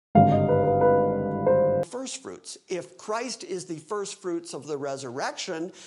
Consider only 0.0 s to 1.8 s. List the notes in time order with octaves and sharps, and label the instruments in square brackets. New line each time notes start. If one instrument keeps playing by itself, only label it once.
[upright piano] G#1 G2 D3 G3 F5
D#5
B4
B4
B4
C5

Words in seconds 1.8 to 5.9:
first fruits. If Christ is the first fruits of the resurrection,